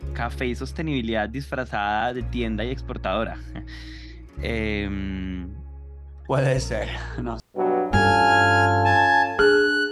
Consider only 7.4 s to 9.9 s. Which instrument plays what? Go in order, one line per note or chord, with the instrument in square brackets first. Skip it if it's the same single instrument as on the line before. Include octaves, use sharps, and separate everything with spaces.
[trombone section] G2 B2 F#3
[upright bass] G2 E3 [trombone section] C#4 F4 A4 [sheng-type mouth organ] G#5 F6
[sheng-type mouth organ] G#5 A5
[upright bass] D4 [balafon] G#4 [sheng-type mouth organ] F#6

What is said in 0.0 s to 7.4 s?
café y sostenibilidad disfrazada de tienda y exportadora. Em, Puede ser, no